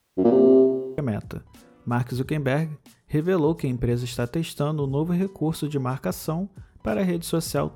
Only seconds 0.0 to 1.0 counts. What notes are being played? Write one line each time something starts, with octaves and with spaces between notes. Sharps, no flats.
F#2
A#2
C3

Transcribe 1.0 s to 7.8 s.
a Meta. Mark Zuckerberg revelou que a empresa está testando um novo recurso de marcação para a rede social